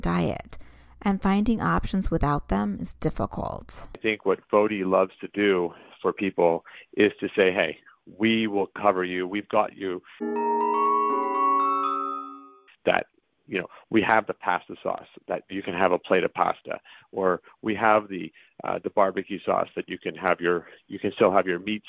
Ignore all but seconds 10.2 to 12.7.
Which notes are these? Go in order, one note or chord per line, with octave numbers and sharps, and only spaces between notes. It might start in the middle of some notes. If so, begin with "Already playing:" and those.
Already playing: A#3 D#4 G#4
A#5
B5
C#6
B5
C#4 G4 B5
B5
C#6
E6
D#6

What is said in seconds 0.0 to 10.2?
diet, and finding options without them is difficult. I think what FODY loves to do for people is to say, hey, we will cover you. We've got you